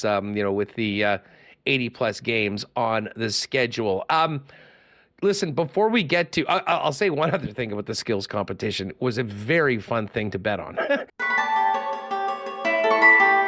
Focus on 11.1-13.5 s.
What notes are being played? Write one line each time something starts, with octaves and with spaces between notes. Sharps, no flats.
B4 C#6
B5
D5 A5
G4
C#5
C#5
G4
C#5
C#5
E4
A4
C#6
D5 B5
G4